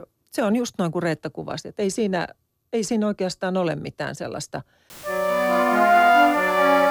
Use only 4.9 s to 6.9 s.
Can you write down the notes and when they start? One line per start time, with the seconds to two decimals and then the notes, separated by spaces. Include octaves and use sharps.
5.06 F#3 D5
5.27 B3
5.49 F4
5.70 G#3 F5
5.93 B3
6.13 D4
6.35 F#3 D5
6.57 C#4